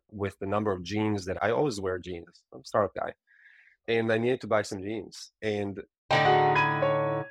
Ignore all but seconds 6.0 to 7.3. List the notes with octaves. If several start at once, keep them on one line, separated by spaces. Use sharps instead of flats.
A2 D3 D#4 G5
F#4 G#4 F#5
B5 G#6 D#7
C#5